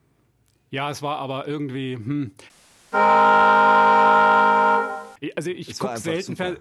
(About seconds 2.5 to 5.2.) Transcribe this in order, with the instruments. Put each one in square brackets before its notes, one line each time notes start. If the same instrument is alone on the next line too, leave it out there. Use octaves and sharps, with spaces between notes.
[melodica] G#3 C4 A#4